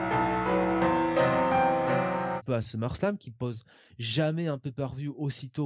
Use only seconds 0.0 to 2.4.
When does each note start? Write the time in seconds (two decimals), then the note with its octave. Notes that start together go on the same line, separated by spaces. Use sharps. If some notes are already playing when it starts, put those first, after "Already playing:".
Already playing: B1 A2 F#3 E5
0.11 B1 A4
0.46 A2 F#3 B4
0.82 E2 C5
1.16 C3 F#3 C4 D#5
1.52 E2 G5
1.87 C3 F#3 C4